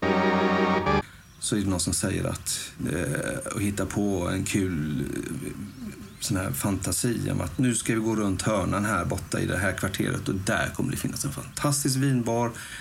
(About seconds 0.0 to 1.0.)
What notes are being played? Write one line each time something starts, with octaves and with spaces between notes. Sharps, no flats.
F#2 G3 C#4 D#4 A#4
D2 G3 G#4 D5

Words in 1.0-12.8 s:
så är det någon som säger att och hitta på en kul sån här fantasi om att nu ska vi gå runt hörnan här borta i det här kvarteret och där kommer det finnas en fantastisk vinbar